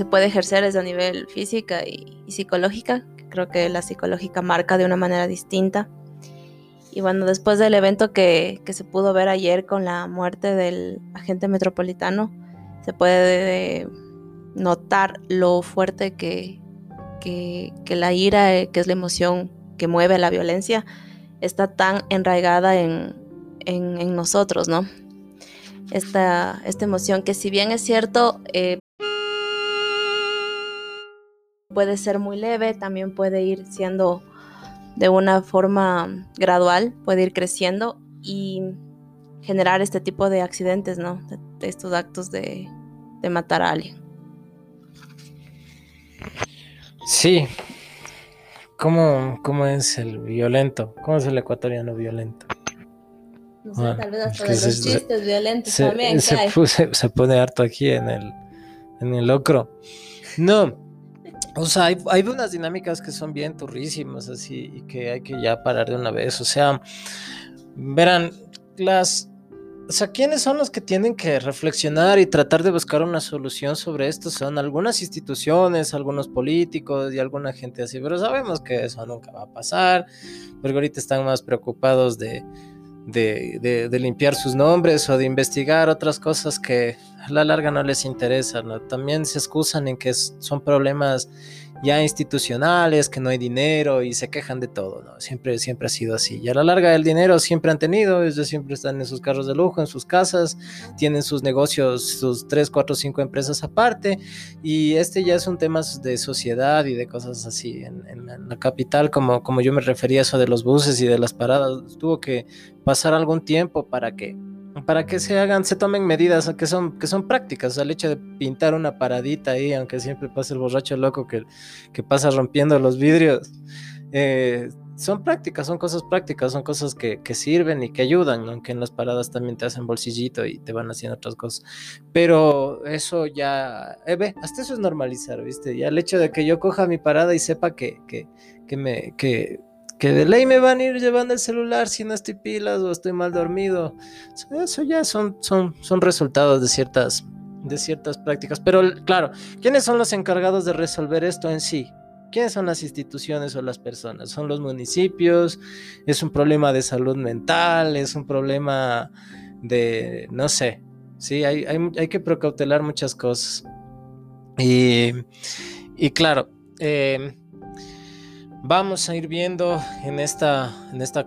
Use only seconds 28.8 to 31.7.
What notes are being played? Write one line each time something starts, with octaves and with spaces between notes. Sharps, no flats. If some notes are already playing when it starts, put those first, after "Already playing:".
G#4 F6